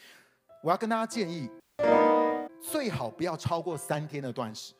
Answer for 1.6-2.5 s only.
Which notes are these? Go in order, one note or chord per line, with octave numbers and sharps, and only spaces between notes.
A#3 B3 D4 D#4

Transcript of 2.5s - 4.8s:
最好不要超过三天的断食。